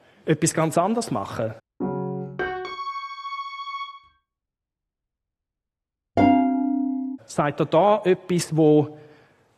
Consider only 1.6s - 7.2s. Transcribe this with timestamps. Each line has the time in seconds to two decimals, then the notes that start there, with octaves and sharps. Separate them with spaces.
1.80 C#3 F#3
2.39 F#4 G6
2.65 C#6
6.17 C4 D4 F5